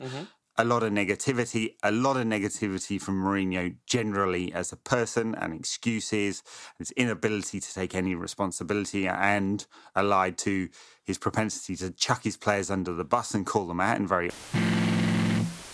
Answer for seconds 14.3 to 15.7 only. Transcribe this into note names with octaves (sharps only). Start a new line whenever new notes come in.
A2 F3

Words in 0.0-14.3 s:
Mm-hmm. A lot of negativity, a lot of negativity from Mourinho generally as a person and excuses, his inability to take any responsibility, and allied to his propensity to chuck his players under the bus and call them out in very